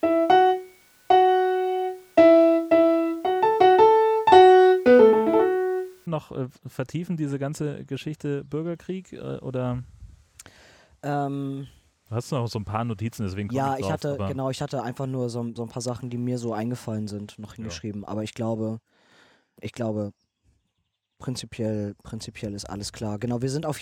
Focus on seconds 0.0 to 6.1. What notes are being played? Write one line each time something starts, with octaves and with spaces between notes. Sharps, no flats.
E4 E5
F#4 F#5
F#4 F#5
E4 E5
E4 E5
F#4 F#5
A4 A5
F#4 F#5
A4 A5
A5
F#4 F#5
B3 B4
A3 A4
A3 A4
E4
A4
F#4